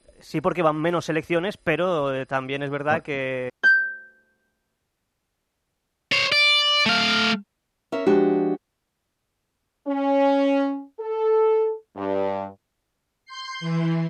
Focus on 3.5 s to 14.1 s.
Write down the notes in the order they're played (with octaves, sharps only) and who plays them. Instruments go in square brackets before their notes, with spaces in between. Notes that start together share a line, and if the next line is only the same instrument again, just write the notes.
[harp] G6
[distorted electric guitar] C5 C#5
D5
A3 F5
[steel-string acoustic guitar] C#4 A#4 E5
F3 G#3 D4 F#4 G4
[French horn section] C#4
A4
G2
[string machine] C6 G6 C7
E3